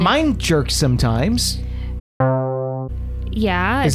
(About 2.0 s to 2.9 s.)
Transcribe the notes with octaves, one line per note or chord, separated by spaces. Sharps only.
C3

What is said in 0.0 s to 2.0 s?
Mine jerks sometimes.